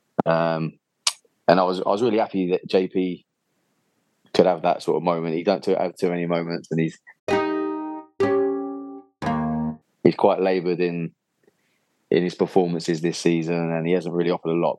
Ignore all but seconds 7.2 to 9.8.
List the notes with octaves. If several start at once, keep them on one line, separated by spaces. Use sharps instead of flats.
D#4 G4 D#5
C#4 G4
D#2 A#3